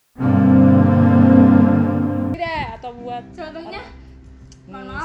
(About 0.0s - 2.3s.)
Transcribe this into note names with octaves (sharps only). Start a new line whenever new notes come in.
G2 B2 D3 A#3 C4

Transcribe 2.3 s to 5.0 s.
deh atau buat contohnya Hmm,